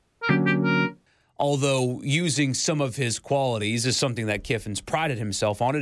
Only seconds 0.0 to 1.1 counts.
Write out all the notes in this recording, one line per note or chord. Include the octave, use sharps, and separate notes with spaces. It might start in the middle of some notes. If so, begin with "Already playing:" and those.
A#4
D3 F#3 A#3 C#4 G4
G4
A#4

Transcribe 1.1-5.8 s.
although using some of his qualities is something that Kiffin's prided himself on it.